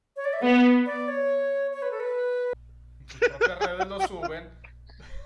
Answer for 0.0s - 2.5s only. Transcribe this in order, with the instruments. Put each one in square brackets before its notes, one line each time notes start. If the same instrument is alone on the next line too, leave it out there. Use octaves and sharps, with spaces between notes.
[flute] C#5
D5
E5
[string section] B3 [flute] F#5
[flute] D5
C#5
C#5
B4
A4
B4